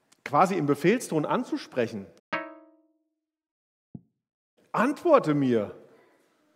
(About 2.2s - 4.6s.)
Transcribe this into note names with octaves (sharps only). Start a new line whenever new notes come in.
D#4 E4 C#5 D#5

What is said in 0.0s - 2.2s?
quasi im Befehlston anzusprechen?